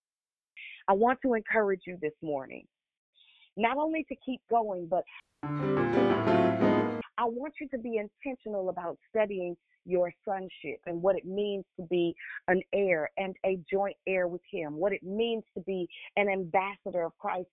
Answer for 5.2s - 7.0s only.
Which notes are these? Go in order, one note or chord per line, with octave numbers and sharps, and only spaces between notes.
D3
G3 C4
A#2
G3 B3
A2
F#3 A3 C4 F4
A2
F3 G#3 B3 D#4
A#3